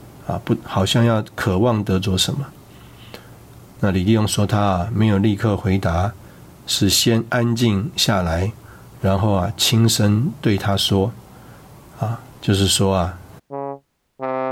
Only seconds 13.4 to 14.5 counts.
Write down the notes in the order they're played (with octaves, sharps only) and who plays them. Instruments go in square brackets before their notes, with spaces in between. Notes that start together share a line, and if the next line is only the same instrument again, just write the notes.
[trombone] C#3
C3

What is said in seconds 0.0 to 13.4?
啊，不好像要渴望得着什么。那李弟兄说他啊没有立刻回答，是先安静下来，然后啊轻声对他说啊，就是说啊，